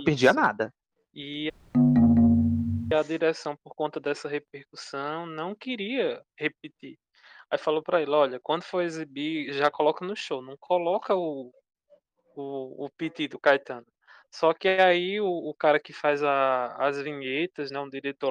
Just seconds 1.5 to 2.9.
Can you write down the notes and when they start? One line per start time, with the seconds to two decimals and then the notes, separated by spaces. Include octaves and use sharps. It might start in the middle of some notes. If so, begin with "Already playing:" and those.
1.75 D3 B3
1.96 F#2 A#3
2.17 F#2 A#3
2.39 F#2
2.59 G2